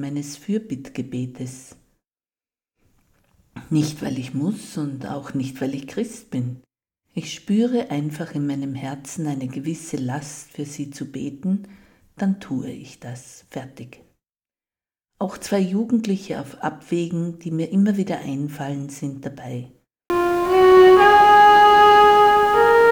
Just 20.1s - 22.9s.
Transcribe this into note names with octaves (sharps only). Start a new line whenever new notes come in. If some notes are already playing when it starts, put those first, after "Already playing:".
Already playing: F4
F#4
G#4
A#4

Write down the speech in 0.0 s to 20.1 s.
meines Fürbittgebetes. Nicht, weil ich muss und auch nicht, weil ich Christ bin. Ich spüre einfach in meinem Herzen eine gewisse Last für sie zu beten dann tue ich das. Fertig. Auch zwei Jugendliche auf Abwägen, die mir immer wieder einfallen, sind dabei.